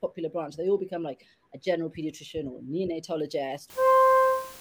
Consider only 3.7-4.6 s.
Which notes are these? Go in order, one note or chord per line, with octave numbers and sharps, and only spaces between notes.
C5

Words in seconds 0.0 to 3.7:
popular branch. They all become like a general pediatrician or a neonatologist